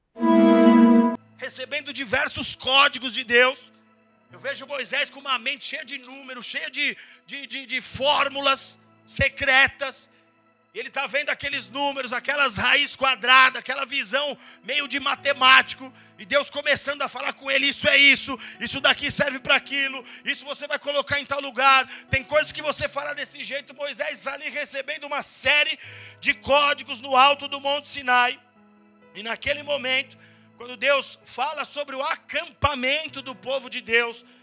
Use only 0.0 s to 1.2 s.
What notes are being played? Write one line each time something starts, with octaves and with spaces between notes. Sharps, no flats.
G#3 A#3 B3 E4